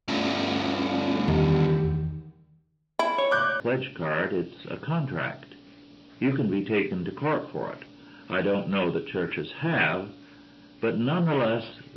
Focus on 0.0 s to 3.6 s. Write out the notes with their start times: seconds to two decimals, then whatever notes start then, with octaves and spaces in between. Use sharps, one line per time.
0.08 D2 G2 A3 C#4 F4
1.28 E2 D#3 G4
2.99 E4
3.18 C#5
3.31 D6 F#6 G6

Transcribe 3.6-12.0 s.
pledge card, it's a contract. You can be taken to court for it. I don't know that churches have, but nonetheless,